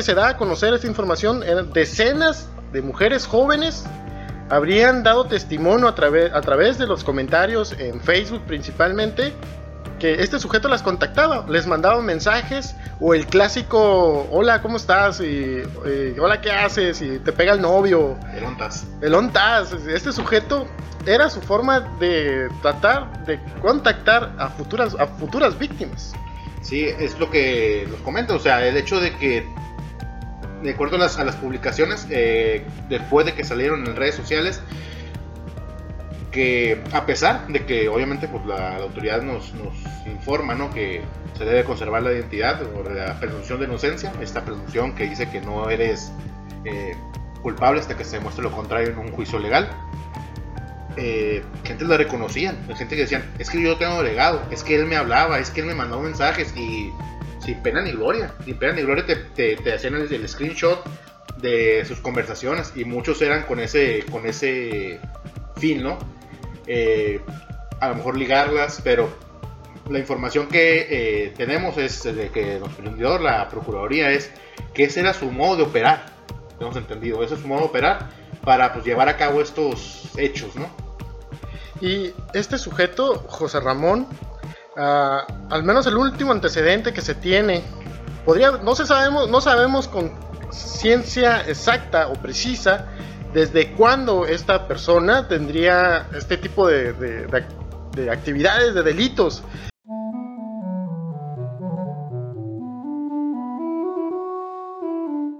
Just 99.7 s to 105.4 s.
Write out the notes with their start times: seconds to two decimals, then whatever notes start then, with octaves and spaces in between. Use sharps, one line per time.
99.88 A3
100.12 B3
100.37 A3
100.61 F#3
100.86 E3
101.12 D3
101.36 B2
101.60 F#3
101.69 E3
101.76 F#3
101.85 D3
102.10 B2
102.35 A2
102.60 B3
102.84 D4
103.09 D4
103.34 B3
103.59 E4
103.83 F#4
103.97 E4
104.11 F#4
104.82 E4
105.07 D4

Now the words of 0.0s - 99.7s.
se da a conocer esta información, decenas de mujeres jóvenes habrían dado testimonio a, través a través de los comentarios en Facebook principalmente que este sujeto las contactaba, les mandaba mensajes o el clásico, hola, ¿cómo estás? Y, hola, ¿qué haces? Y te pega el novio. El ontas. El ontas. Este sujeto era su forma de tratar de contactar a futuras, a futuras víctimas. Sí, es lo que nos comenta, o sea, el hecho de que, de acuerdo a las, publicaciones, eh, después de que salieron en redes sociales, que a pesar de que obviamente pues la, autoridad nos, informa ¿no? que se debe conservar la identidad o la presunción de inocencia, esta presunción que dice que no eres eh, culpable hasta que se demuestre lo contrario en un juicio legal, eh, gente la reconocían, gente que decían, es que yo tengo legado, es que él me hablaba, es que él me mandó mensajes y sin pena ni gloria, sin pena ni gloria te, te, hacían el, screenshot de sus conversaciones y muchos eran con ese, con ese fin, ¿no? Eh, a lo mejor ligarlas, pero la información que eh, tenemos es de que nos prendió la Procuraduría es que ese era su modo de operar, hemos entendido, ese es su modo de operar para pues, llevar a cabo estos hechos, ¿no? Y este sujeto, José Ramón, al menos el último antecedente que se tiene, podría, no, se sabemos, no sabemos con ciencia exacta o precisa desde cuándo esta persona tendría este tipo de, actividades, de delitos.